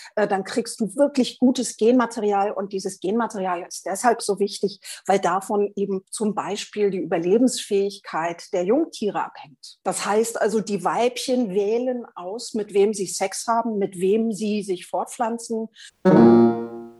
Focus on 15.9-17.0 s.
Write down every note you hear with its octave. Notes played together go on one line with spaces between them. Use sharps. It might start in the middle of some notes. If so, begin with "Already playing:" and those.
F#3
D#3
A#2